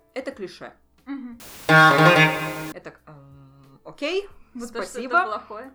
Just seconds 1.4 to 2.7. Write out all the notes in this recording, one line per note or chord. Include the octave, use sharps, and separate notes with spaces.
D#3
C#3
D#3
F3
D#3